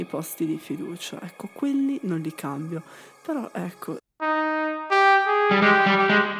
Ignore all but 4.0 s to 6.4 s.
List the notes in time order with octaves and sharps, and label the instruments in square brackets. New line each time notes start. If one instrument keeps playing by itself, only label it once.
[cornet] D#4
G4
G#4
[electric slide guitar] G3
[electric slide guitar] G#3 [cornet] G4
[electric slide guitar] G3
[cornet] G4
[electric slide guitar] G#3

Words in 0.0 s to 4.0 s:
i posti di fiducia, ecco, quelli non li cambio. Però ecco,